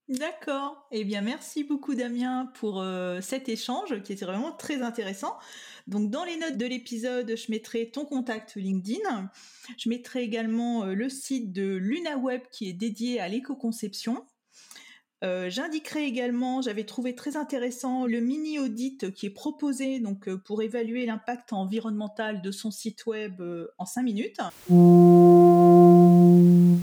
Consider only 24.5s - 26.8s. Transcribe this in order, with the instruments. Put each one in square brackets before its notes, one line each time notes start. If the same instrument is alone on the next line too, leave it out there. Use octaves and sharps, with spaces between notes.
[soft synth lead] F3 [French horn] F4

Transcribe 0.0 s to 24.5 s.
D'accord. Eh bien merci beaucoup Damien pour euh, cet échange qui était vraiment très intéressant. Donc dans les notes de l'épisode je mettrai ton contact LinkedIn. Je mettrai également euh, le site de LunaWeb qui est dédié à l'éco-conception euh, J'indiquerai également, j'avais trouvé très intéressant le mini audit qui est proposé donc euh, pour évaluer l'impact environnemental de son site web euh, en cinq minutes.